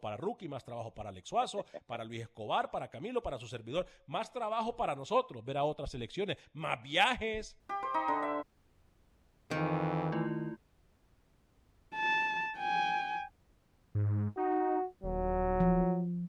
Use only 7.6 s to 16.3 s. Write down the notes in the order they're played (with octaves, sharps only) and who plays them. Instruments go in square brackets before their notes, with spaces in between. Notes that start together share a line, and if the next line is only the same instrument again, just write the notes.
[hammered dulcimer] G4
C5
D#4
D3
E5
[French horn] F2 [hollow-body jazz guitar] D#3 [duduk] E3
[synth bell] A3 E4 F4
[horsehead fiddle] A5
G5 G#5
[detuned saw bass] G#2
[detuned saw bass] D#4 [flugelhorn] F#4
[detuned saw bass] D#1 [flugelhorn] F#3
[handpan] F3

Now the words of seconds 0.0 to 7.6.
para Rookie, más trabajo para Alex Suazo, para Luis Escobar, para Camilo, para su servidor, más trabajo para nosotros, ver a otras selecciones, más viajes,